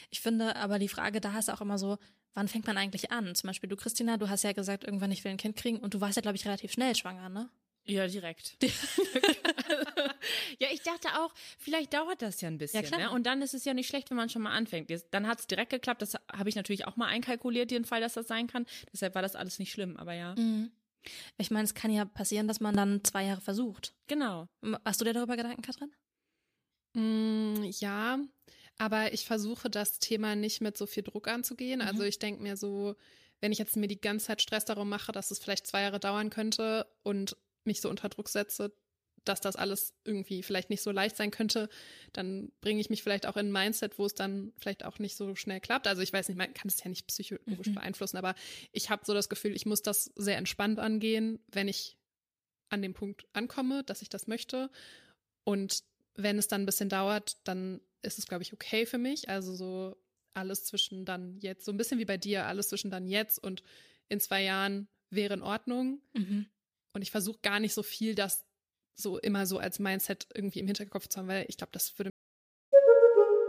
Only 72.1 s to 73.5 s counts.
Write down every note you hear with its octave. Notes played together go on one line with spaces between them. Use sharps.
C#5
A#4
A#4
G#4